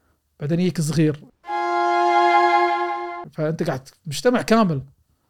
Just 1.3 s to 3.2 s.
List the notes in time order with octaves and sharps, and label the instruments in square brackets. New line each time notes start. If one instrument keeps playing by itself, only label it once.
[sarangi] F4 [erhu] G#5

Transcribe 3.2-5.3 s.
فأنت قاعد مجتمع كامل.